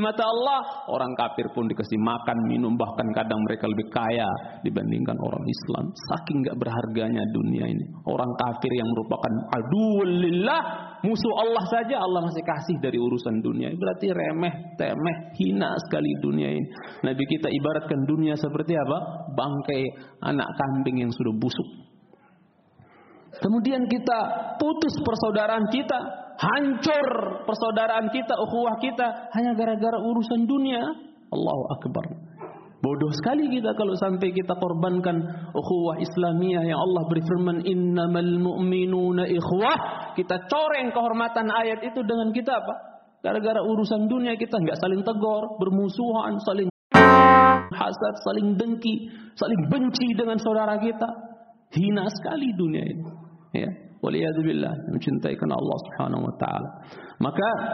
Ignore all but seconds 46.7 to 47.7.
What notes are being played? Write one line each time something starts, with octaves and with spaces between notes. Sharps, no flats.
F#2 C4 A4 G5